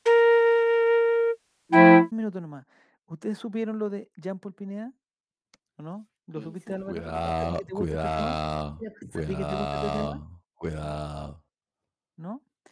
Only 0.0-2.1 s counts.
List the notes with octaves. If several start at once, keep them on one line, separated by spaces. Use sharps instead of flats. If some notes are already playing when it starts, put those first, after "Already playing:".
A#4
F3 A3 E4 G5